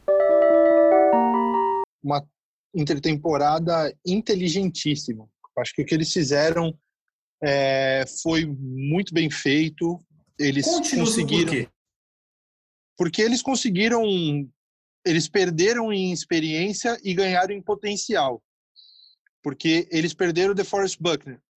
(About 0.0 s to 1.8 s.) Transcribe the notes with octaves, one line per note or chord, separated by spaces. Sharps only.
G4 D5
E5
E4 D5
E5
E4 D5
E5
E4
D5
G4 F#5
A#3 A#5
G4 B5
G4 A#5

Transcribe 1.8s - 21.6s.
uma intertemporada inteligentíssima. Acho que o que eles fizeram é, foi muito bem feito. Eles conseguiram. Por Porque eles conseguiram. Eles perderam em experiência e ganharam em potencial. Porque eles perderam o DeForest Buckner,